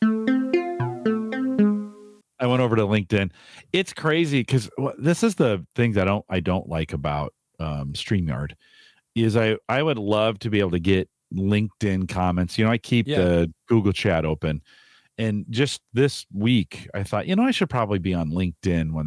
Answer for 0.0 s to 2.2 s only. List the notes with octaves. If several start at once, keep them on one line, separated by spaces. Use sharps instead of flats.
A3
C4
F4
B2
A3
C4
G#3